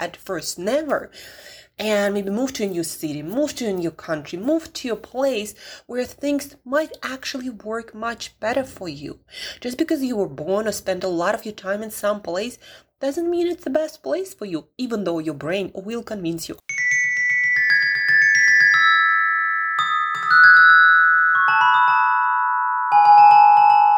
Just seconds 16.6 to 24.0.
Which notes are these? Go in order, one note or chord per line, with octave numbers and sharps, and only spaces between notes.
C#7
B6
C#7
C#7
B6
C#7
B6
A6
G#6
G#6
G#6
A6
C#7
B6
A6
G#6
E6
D#6
D#6
E6
F#6
G#6
E6
E6
C#6
A5
B5
D#6
A5
G#5
G#5
A5
A5
A5
A5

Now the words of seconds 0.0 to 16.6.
at first, never. And maybe move to a new city, move to a new country, move to a place where things might actually work much better for you. Just because you were born or spent a lot of your time in some place doesn't mean it's the best place for you, even though your brain will convince you